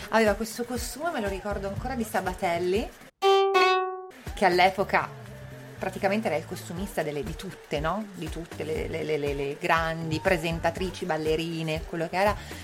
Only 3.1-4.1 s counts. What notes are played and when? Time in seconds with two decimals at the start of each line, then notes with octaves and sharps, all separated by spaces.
3.23 G4
3.55 F#4